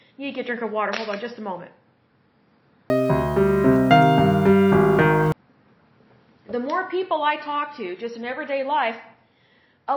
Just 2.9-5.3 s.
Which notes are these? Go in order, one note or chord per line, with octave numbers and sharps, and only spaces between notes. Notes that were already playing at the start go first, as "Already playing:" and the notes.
Already playing: C3 D#5
D2
G3
C3
D#3 F5
G2
G3
G#1
D#3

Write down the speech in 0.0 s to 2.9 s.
need to get a drink of water. Hold on just a moment.